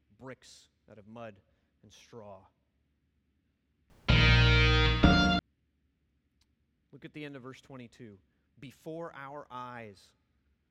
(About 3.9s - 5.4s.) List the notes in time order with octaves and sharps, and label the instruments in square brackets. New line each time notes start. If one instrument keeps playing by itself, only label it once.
[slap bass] A#1 [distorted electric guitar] D#3
[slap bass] D#2 F#3 D4 [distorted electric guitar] F5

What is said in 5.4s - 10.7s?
Look at the end of verse 22. Before our eyes,